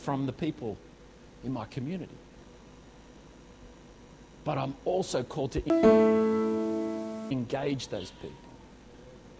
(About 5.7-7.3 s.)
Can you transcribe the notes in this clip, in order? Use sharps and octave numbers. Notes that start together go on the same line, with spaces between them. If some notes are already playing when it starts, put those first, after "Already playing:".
Already playing: E4
A3